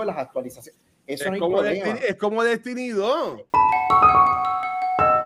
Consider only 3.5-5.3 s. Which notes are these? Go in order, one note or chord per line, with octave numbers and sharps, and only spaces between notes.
A5 B5
F#5
C#6 E6
D#6
F#5
C#6
F#5
E6
F#5
F#5
D#5 E6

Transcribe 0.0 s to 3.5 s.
las actualizaciones. Eso no es hay como. Destiny, es como Destiny 2.